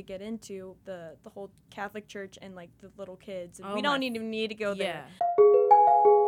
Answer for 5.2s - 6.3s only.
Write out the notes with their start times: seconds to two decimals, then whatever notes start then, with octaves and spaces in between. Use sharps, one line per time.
5.21 F5
5.38 G#4
5.54 B4
5.71 G#5
5.87 F5
6.05 G#4